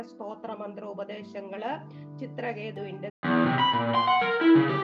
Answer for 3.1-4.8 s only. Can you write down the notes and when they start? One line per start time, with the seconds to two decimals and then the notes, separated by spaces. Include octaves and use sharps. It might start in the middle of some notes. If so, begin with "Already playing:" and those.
3.25 E2
3.46 C3
3.59 B5
3.73 A#2
3.95 C6
4.08 F#5
4.21 A#4
4.41 E4
4.55 C#3
4.70 G4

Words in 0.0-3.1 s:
സ്തോത്ര മന്ത്ര ഉപദേശങ്ങൾ ചിത്രകേതുവിന്റെ